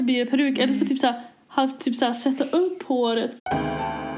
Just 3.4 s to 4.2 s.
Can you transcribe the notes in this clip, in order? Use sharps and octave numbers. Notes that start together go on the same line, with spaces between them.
F#5
D2 C3 D#3 G#3 B3 G5
A5